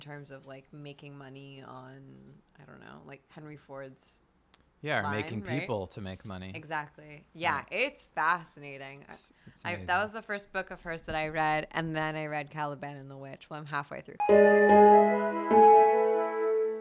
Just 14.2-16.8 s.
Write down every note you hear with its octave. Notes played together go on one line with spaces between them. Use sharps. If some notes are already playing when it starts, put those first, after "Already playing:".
Already playing: G#5
G#3 D5
G#4
G#3 G#5
E5
B4
E4
A3 G#5
E5
B4
E4